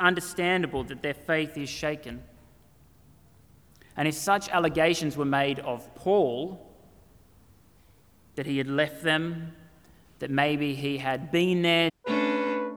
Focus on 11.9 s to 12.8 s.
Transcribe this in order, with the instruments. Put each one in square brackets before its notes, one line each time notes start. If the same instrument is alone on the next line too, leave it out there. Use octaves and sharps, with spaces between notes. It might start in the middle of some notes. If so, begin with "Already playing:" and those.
[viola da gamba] A3 C#4 D4 [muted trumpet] B4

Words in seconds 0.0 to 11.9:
understandable that their faith is shaken. And if such allegations were made of Paul, that he had left them, that maybe he had been there